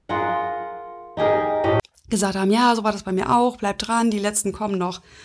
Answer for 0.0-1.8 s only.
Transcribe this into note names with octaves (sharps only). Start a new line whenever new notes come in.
F4 G#4 A#4 F#5
D#4 G4 G#4 A#4
A2 G4 D#5